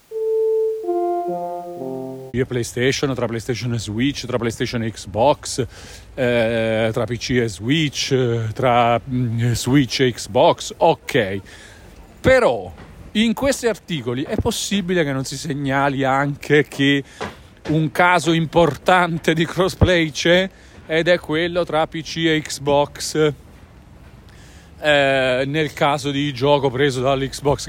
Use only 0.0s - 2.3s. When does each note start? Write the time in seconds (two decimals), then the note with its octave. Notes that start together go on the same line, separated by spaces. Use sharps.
0.12 A4
0.84 F4
1.29 F3
1.77 C3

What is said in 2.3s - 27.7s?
e PlayStation, tra PlayStation e Switch, tra PlayStation e Xbox, eh, tra PC e Switch, tra mm, Switch e Xbox, ok. Però in questi articoli è possibile che non si segnali anche che un caso importante di crossplay c'è ed è quello tra PC e Xbox eh, nel caso di gioco preso dall'Xbox